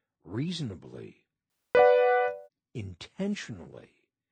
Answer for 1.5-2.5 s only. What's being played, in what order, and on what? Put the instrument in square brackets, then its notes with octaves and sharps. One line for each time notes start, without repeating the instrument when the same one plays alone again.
[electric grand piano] B4 D5 F#5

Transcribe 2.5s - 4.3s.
intentionally,